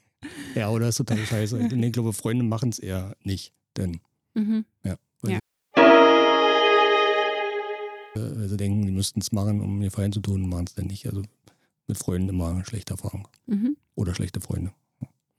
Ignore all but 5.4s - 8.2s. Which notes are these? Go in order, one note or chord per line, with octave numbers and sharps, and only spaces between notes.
C#4 E4 G#4 A#4 D#5